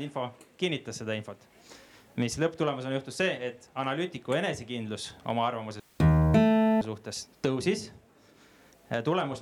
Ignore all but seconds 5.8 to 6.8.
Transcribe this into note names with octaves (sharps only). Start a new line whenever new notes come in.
D#2
A3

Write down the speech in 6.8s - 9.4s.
suhtes tõusis. tulemus